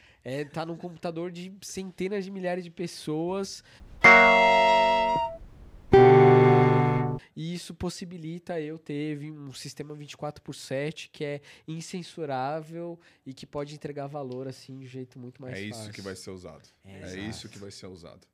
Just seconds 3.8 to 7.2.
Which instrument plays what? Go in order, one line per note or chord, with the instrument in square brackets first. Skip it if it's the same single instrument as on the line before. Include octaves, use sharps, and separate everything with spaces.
[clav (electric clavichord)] F#3 A#3 F#4 [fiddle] E5 [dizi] A#5 [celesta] C7
[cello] B2 D3 [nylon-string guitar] G4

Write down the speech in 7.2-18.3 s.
e isso possibilita eu ter um sistema 24 por 7 que é incensurável e que pode entregar valor assim de um jeito muito mais é fácil. isso que vai ser usado. É, É, isso que vai ser usado.